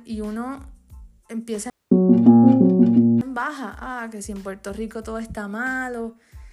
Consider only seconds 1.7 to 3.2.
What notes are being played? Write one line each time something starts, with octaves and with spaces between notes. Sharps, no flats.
F#3
A#2
A#2
C4
F#3
A#2
A#2